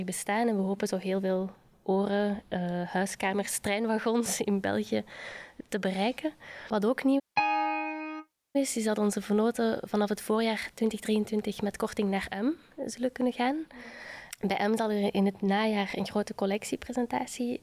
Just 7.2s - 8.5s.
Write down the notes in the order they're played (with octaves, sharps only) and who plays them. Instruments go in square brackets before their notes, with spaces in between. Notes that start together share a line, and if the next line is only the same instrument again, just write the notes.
[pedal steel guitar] D#4 G#5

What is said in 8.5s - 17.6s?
is, is dat onze vernoten vanaf het voorjaar 2023 met korting naar M zullen kunnen gaan. Bij M zal er in het najaar een grote collectiepresentatie